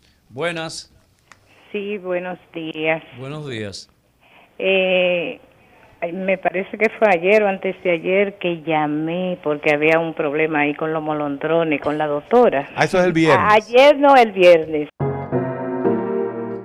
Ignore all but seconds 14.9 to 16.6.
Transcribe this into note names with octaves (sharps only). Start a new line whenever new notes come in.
F#1 C#3 G#4
C3 F#3 B3 F4
A#2 G3 A#3 E4 F4 G4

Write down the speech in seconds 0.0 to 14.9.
Buenas, Sí, buenos días. buenos días. Eh, me parece que fue ayer o antes de ayer que llamé porque había un problema ahí con los molondrones, con la doctora. Ah, eso es el viernes. Ayer no, el viernes.